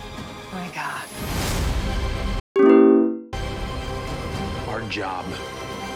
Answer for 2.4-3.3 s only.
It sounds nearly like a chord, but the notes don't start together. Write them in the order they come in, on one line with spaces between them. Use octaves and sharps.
G4 C#4 A#3 E4 B4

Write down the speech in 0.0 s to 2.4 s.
Oh my god.